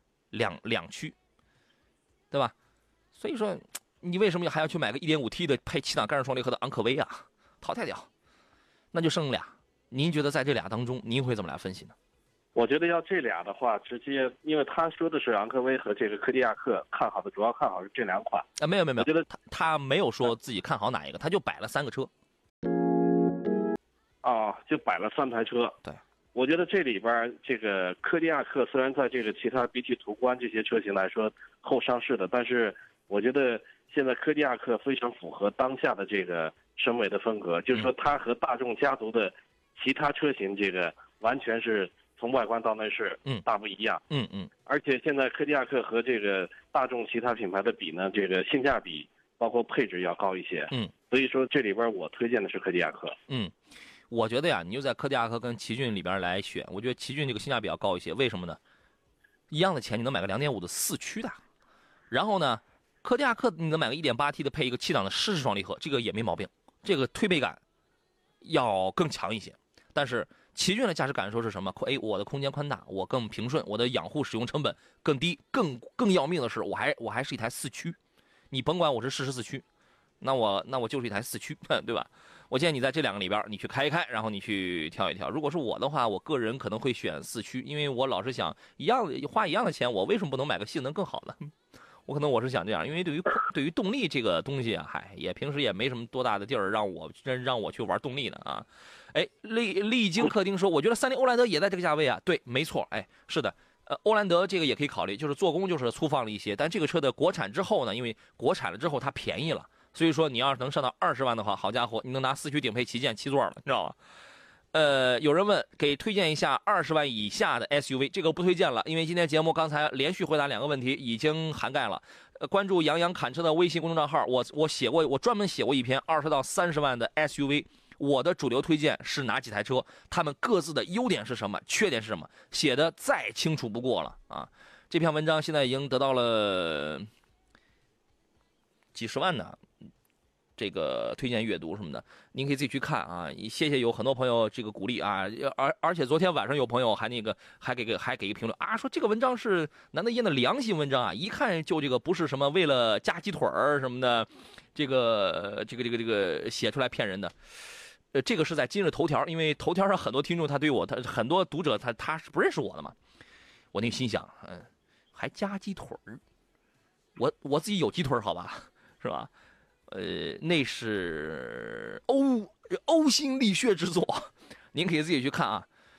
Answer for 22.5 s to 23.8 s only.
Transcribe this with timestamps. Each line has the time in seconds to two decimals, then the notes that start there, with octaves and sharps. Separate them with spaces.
22.63 F3 A#3 C#4 F4 G#4
23.45 G3 A#3 E4 G#4